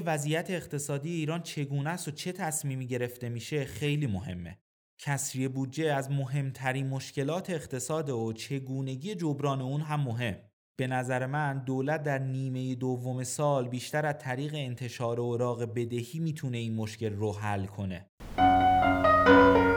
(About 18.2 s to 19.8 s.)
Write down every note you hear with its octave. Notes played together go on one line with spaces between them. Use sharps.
F#2 F#5
F#5
F#2 F5
D#5
F#2 B4
A#4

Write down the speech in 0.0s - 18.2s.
وضعیت اقتصادی ایران چگونه است و چه تصمیمی گرفته میشه خیلی مهمه. کسری بودجه از مهمترین مشکلات اقتصاد و چگونگی جبران اون هم مهم. به نظر من دولت در نیمه دوم سال بیشتر از طریق انتشار اوراق بدهی می‌تونه این مشکل رو حل کنه.